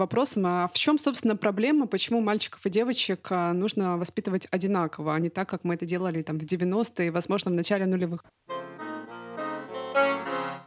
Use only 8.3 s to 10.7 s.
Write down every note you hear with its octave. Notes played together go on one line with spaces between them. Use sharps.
C#3 F3 A3 C4 C5
A#2 A3 C4 D#4
A#2 F3 A#3
C#3 A3 C4 D#4
A2 F#3 A3 C4
A2 F#3 A#3 C#4
C#3 F3 C4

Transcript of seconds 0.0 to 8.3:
вопросом, а в чем, собственно, проблема, почему мальчиков и девочек э, нужно воспитывать одинаково, а не так, как мы это делали там в 90-е, возможно, в начале нулевых.